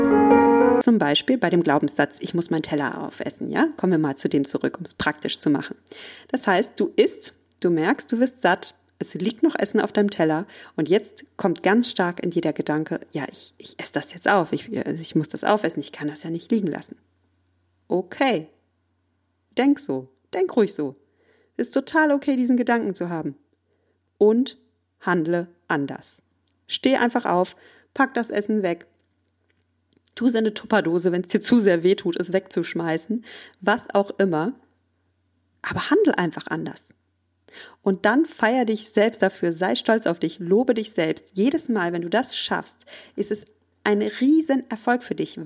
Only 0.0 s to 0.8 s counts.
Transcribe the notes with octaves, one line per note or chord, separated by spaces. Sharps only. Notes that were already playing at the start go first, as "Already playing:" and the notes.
Already playing: A#3 C#4 A#4 C#5
G#3 G#4
A#3 A#4
B3 B4